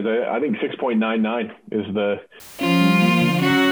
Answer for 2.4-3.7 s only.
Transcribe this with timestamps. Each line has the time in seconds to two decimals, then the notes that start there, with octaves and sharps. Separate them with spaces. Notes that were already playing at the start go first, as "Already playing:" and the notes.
2.60 F3 C#4 F4
2.81 G3
3.02 A#3
3.21 D3
3.41 F#3 C#4 F#4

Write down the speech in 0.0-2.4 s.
I, I think 6.99 is the